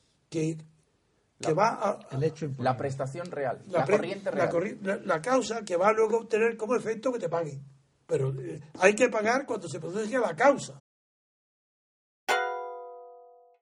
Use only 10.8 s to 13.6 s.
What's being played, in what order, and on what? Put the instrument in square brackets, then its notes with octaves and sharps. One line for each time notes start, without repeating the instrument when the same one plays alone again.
[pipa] F#4 G#4 B4 F5